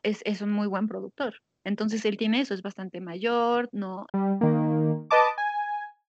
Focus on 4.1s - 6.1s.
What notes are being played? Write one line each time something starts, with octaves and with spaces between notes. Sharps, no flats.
G3
D#3 A#3
B4 D#5 A5 D6
G#5